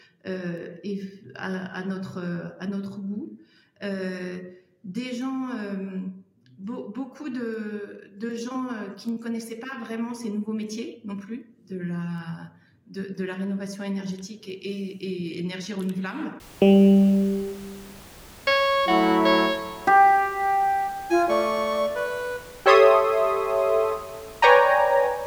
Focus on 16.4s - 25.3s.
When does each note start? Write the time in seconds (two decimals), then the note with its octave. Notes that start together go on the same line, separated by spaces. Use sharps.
16.62 G3
18.47 C#5
18.88 F#3 A3 E4 F#4
19.25 C#5
19.87 G4
21.10 F4 G#5
21.29 A3 D5 C#6
21.95 B4
22.66 G4 A4 C#5 E5 C6 D#6
24.42 B4 C#5 D5 G5 G#5 A#5